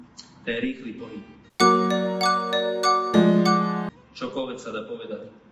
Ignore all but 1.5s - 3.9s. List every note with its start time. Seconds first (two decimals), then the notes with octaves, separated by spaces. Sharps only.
1.60 F#3 A#3 F#5 D6 F#6
1.90 D5
2.21 F#5 D6 F#6
2.53 D5
2.83 F#5 D6 F#6
3.13 F3 G#3 D5
3.45 F#5 D6 F#6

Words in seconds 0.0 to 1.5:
Ten rýchly pohyb.